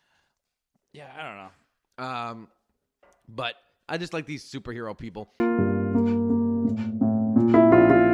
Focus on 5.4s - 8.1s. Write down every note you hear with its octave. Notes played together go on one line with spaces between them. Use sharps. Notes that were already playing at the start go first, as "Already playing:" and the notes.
Already playing: A#3 F4
G2
A#3
A#3
A2
A2
A#2
E4
A#1 F4
F4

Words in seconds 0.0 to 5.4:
Yeah, I don't know. Um, but I just like these superhero people.